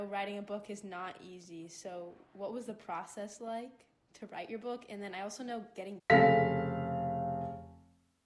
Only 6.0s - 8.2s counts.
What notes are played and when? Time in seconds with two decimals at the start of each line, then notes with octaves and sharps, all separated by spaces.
6.10 F1 C#3 A4 F5 B6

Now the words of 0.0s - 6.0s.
writing a book is not easy. So, what was the process like to write your book? And then I also know getting